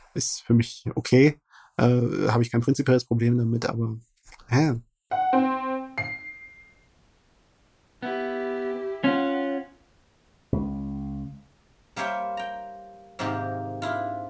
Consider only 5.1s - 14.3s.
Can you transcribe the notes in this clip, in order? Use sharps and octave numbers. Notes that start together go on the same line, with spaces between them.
F#5
C4
C7
B3 E4 G4
C#4 F4 F#5
C#2
G3 A#3 C5 C#5 E5 G5
G5 A#5
G#2 C3 D#3 A#3 C4 G4
D4 E4 F4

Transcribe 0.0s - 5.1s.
ist für mich okay. Äh, Habe ich kein prinzipielles Problem damit, aber ja,